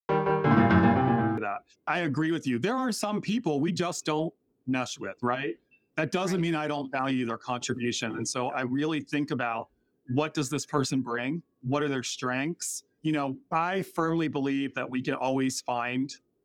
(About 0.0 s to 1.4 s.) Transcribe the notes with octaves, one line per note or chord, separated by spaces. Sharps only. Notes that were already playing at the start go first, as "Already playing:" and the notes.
D#3 G3
D#3 G3
A#2 D3
A2
G2 A#2
F#2 A2
G2 A#2
C3
A#2
A2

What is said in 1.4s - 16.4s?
that. I agree with you. There are some people we just don't mesh with, right? That doesn't right. mean I don't value their contribution. And so I really think about what does this person bring? What are their strengths? You know, I firmly believe that we can always find